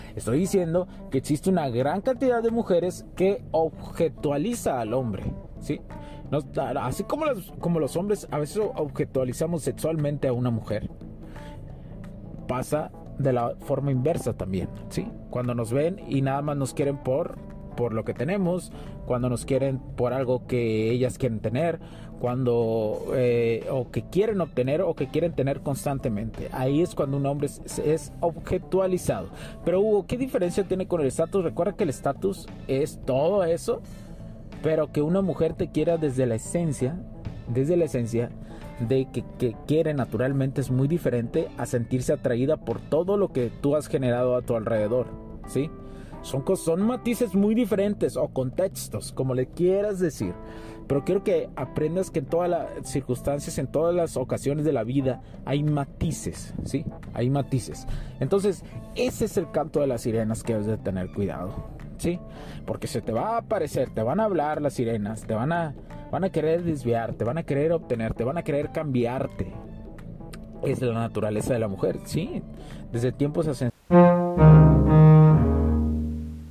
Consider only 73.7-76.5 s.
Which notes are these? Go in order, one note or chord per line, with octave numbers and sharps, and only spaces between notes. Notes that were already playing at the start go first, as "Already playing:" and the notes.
F3
C#2 C3 D#3
D#3
D#2 C#3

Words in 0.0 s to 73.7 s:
Estoy diciendo que existe una gran cantidad de mujeres que objetualiza al hombre, ¿sí? así como los, como los hombres a veces objetualizamos sexualmente a una mujer, pasa de la forma inversa también, ¿sí? Cuando nos ven y nada más nos quieren por por lo que tenemos, cuando nos quieren por algo que ellas quieren tener, cuando eh, o que quieren obtener o que quieren tener constantemente. Ahí es cuando un hombre es, objetualizado. Pero Hugo, ¿qué diferencia tiene con el estatus? Recuerda que el estatus es todo eso, pero que una mujer te quiera desde la esencia, desde la esencia de que, que, quiere naturalmente es muy diferente a sentirse atraída por todo lo que tú has generado a tu alrededor, ¿sí? Son, son matices muy diferentes o contextos, como le quieras decir. Pero quiero que aprendas que en todas las circunstancias, en todas las ocasiones de la vida, hay matices, ¿sí? Hay matices. Entonces, ese es el canto de las sirenas que debes de tener cuidado. ¿sí? Porque se te va a aparecer, te van a hablar las sirenas, te van a, van a querer desviarte, van a querer obtenerte, van a querer cambiarte. Es la naturaleza de la mujer, sí. Desde tiempos